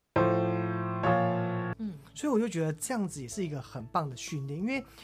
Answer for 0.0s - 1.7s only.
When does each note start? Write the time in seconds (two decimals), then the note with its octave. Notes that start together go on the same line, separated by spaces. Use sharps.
0.16 A2 F3 C5
1.03 A#2 F3 C#5